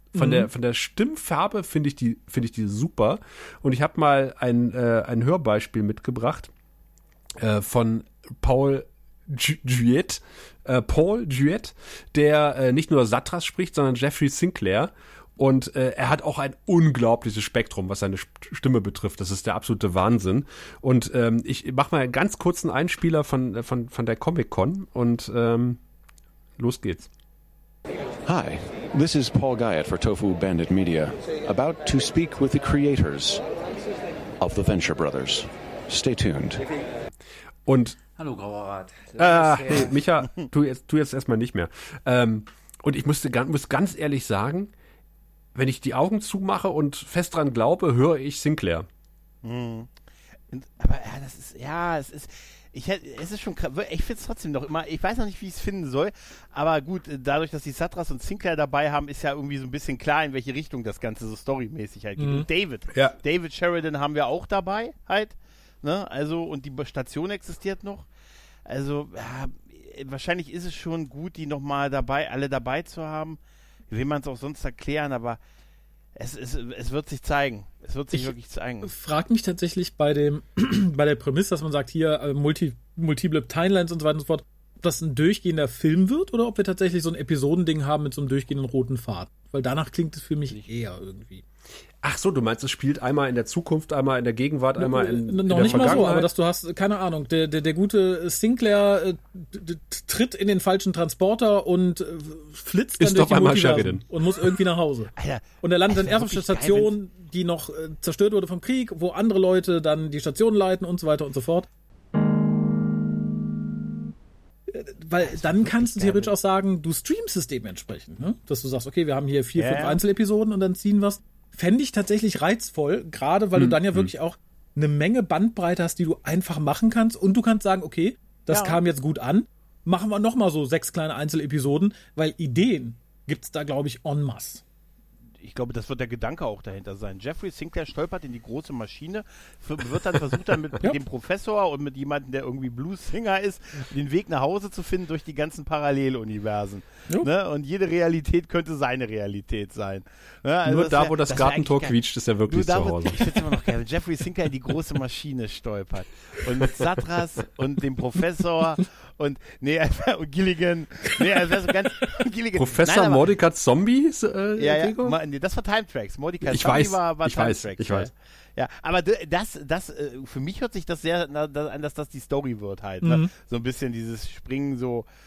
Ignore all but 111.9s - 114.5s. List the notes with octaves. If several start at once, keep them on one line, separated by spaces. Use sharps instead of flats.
D#3 G#3 A#3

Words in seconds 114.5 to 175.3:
Äh, Weil dann kannst du theoretisch auch sagen, du streamst es dementsprechend, ne? Dass du sagst, okay, wir haben hier vier, Ja, fünf. Einzelepisoden und dann ziehen wir's. Fände ich tatsächlich reizvoll, gerade Hm, weil du dann ja wirklich auch eine Menge Bandbreite hast, die du einfach machen kannst und du kannst sagen, okay, das Ja. kam jetzt gut an, machen wir noch mal so sechs kleine Einzelepisoden, weil Ideen gibt's da, glaube ich, en masse. Ich glaube, das wird der Gedanke auch dahinter sein. Jeffrey Sinclair stolpert in die große Maschine, wird dann versucht dann mit Ja. dem Professor und mit jemandem, der irgendwie Blues-Singer ist, den Weg nach Hause zu finden durch die ganzen Paralleluniversen. Ja. Ne? Und jede Realität könnte seine Realität sein. Ne? Also Nur da, wär- wo das, das Gartentor quietscht, ist er wirklich zu Hause. ich finde immer noch geil, wenn Jeffrey Sinclair in die große Maschine stolpert. Und mit Satras und dem Professor und, nee, und Gilligan. Nee, also ganz, Gilligan. Professor Nein, aber- Mordecai Zombie, äh, ja, ja, ma- nee, das war Time Tracks. Mordecai Ich weiß, war, war ich Time weiß, Tracks. ich ja. weiß. Ja, aber das, das, äh, für mich hört sich das sehr an, dass das die Story wird halt. Ne? Mhm. So ein bisschen dieses Springen so